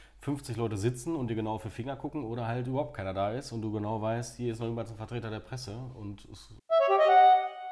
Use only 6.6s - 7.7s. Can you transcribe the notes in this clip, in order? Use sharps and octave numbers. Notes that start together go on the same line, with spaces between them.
E5
C#5
G4
D#5
F#5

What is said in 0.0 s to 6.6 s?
50 Leute sitzen und dir genau auf die Finger gucken oder halt überhaupt keiner da ist und du genau weißt, hier ist noch irgendwann ein Vertreter der Presse und es,